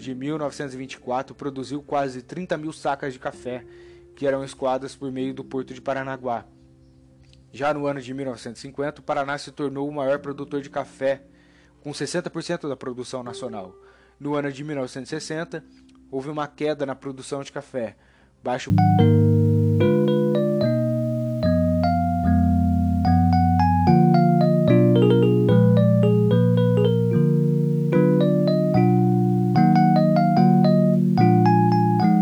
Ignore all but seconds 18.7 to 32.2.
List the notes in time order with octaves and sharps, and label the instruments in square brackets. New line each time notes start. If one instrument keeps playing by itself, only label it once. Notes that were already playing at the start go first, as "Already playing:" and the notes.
Already playing: [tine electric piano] G#2 D#3 F#3 D4
F#5
G#2 D#3 A#3 D#4 A#4
D3 G#3 D4 F4 B4
B4
D5
B2 A#3 D#4 D#5
F#2 F3 B3 D#5
F5
F2 F3 G#3 B3
F#2 F3 B3 F#5
F#5
G#5
D3 F3 A#3 F4 F#5
F5
D#5
B2 F#3 B3 D4 F4 D5
A#4
G#4
A#4
G#4
A#2 F3 G#3 B4
D5
G#4
A#2 F3 A#3 B4
B4
G#4
A#4
D3 F3 A#3 F4
D3 F#3 B3 D4 F4 B4
D5
D#5
B2 F#3 D4 F4 F#5
D#3 F#3 A#3 D#4 F#5
F#5
D#5
F5
D3 F#3 A#3 F4 F#5
D#5
A#2 F3 G#3 D4 F4 F#5
G#5
G#5
F3 G#3 D#4 F#5